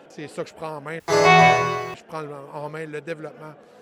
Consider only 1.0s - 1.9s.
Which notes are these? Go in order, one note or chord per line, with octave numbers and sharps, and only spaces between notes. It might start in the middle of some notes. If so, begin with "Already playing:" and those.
E3 G#3 D4
E2 F#4
B2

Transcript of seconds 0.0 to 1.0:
C'est ça que je prends en main.